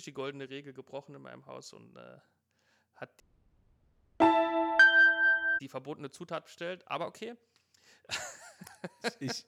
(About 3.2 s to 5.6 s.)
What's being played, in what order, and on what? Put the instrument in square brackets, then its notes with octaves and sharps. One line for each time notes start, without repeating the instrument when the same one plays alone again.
[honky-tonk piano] E4 A5
[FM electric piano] G6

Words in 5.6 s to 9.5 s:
die verbotene Zutat bestellt. Aber okay, Ich,